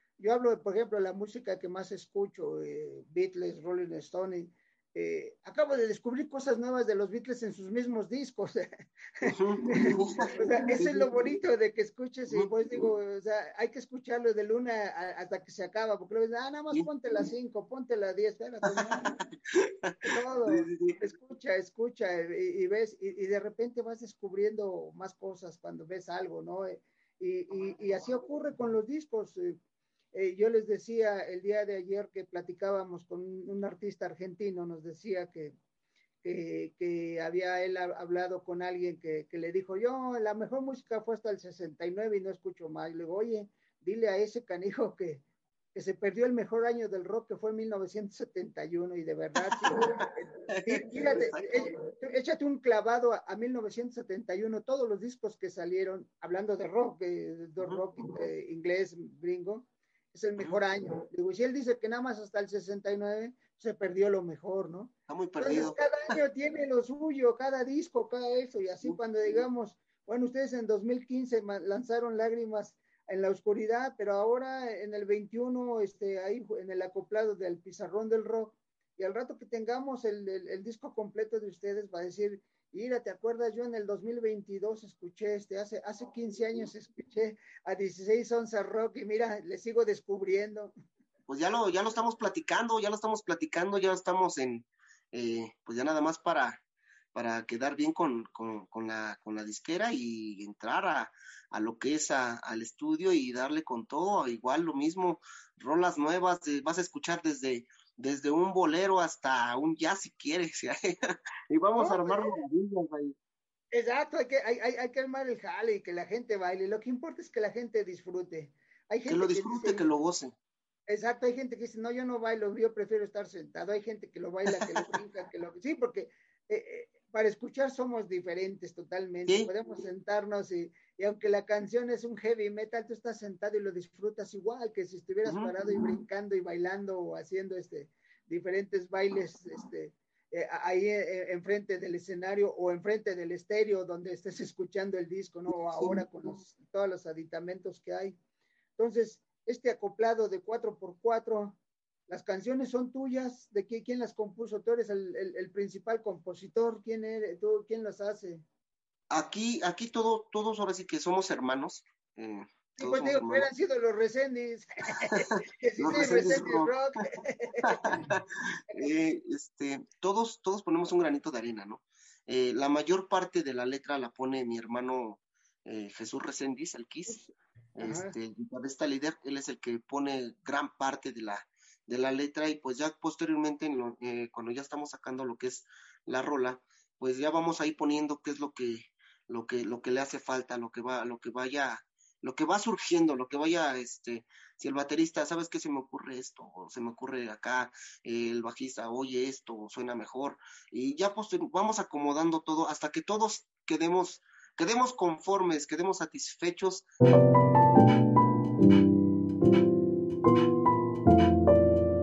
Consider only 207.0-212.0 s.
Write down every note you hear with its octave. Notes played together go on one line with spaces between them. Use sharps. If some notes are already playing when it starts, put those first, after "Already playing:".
Already playing: C3 F3 B3 B4
D5
B5
A5
B2 A3 D4 G5
B5
G2 E3 G3
E3 G3 C4 F4
E3 B3 F4 C6
B5
F2 E3 A3 F5
D5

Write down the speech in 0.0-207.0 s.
yo hablo, por ejemplo, de la música que más escucho, eh, Beatles, Rolling Stone, eh, acabo de descubrir cosas nuevas de los Beatles en sus mismos discos. eso es lo bonito de que escuches y pues digo, o sea, hay que escucharlo de luna hasta que se acaba, porque luego ah, nada más ponte la 5, ponte la 10, espérate, todo, escucha, escucha y, ves, y, de repente vas descubriendo más cosas cuando ves algo, ¿no? Y, y así ocurre con los discos. Eh, eh, yo les decía el día de ayer que platicábamos con un, artista argentino, nos decía que, que, había él hablado con alguien que, que, le dijo, yo, la mejor música fue hasta el 69 y no escucho más. Y le digo, oye, dile a ese canijo que, que se perdió el mejor año del rock, que fue en 1971, y de verdad, fíjate, eh, échate un clavado a, 1971, todos los discos que salieron, hablando de rock, de, rock inglés, gringo, es el mejor año. Digo, si él dice que nada más hasta el 69 se perdió lo mejor, ¿no? Está muy perdido. Entonces, cada año tiene lo suyo, cada disco, cada eso, y así cuando digamos, bueno, ustedes en 2015 lanzaron Lágrimas en la oscuridad, pero ahora en el 21, este, ahí en el acoplado del pizarrón del rock, y al rato que tengamos el, el disco completo de ustedes va a decir, Mira, ¿te acuerdas? Yo en el 2022 escuché, este, hace, hace 15 años escuché a 16 onzas rock y mira, le sigo descubriendo. Pues ya lo, ya lo estamos platicando, ya lo estamos platicando, ya estamos en, eh, pues ya nada más para, para quedar bien con, con, la, con la disquera y entrar a, a lo que es al estudio y darle con todo, igual lo mismo, rolas nuevas, vas a escuchar desde desde un bolero hasta un jazz si quieres, y vamos a armar ahí. Exacto, hay que, hay, hay, que armar el jale y que la gente baile. Lo que importa es que la gente disfrute. Hay gente que lo disfrute, que, lo goce. Exacto, hay gente que dice, no, yo no bailo, yo prefiero estar sentado. Hay gente que lo baila, que lo brinca, que lo... Sí, porque eh, eh, para escuchar somos diferentes totalmente. Podemos sentarnos y, y, aunque la canción es un heavy metal, tú estás sentado y lo disfrutas igual que si estuvieras parado y brincando y bailando o haciendo este diferentes bailes este, eh, ahí enfrente del escenario o enfrente del estéreo donde estés escuchando el disco, ¿no? ahora con los, todos los aditamentos que hay. Entonces, este acoplado de 4x4 las canciones son tuyas, ¿de quién las compuso? Tú eres el, principal compositor, ¿quién eres tú? ¿Quién las hace? Aquí, aquí todo, todos ahora sí que somos hermanos. Eh, sí, pues digo, hubieran sido los Resendis. sí, los rock. Eh, este, todos, todos ponemos un granito de arena, ¿no? Eh, la mayor parte de la letra la pone mi hermano Jesús Resendis, el Kiss, este, el guitarrista líder, él es el que pone gran parte de la, de la letra y pues ya posteriormente eh, cuando ya estamos sacando lo que es la rola, pues ya vamos ahí poniendo qué es lo que lo que lo que le hace falta, lo que va lo que vaya lo que va surgiendo, lo que vaya, este, si el baterista, ¿sabes qué se me ocurre esto? O se me ocurre acá, el bajista, oye esto, suena mejor. Y ya pues vamos acomodando todo hasta que todos quedemos, quedemos conformes, quedemos satisfechos